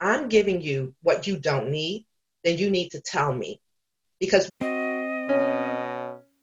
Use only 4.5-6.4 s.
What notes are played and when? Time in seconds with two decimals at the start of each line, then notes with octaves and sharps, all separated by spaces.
4.61 C4 F#4 D#5
5.29 B2 C#4